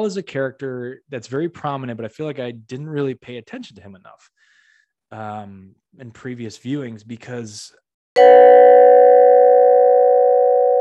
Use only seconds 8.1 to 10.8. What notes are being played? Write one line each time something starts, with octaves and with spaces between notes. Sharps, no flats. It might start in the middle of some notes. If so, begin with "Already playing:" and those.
B4 C#5 F#5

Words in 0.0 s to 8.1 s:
is a character that's very prominent, but I feel like I didn't really pay attention to him enough um, in previous viewings because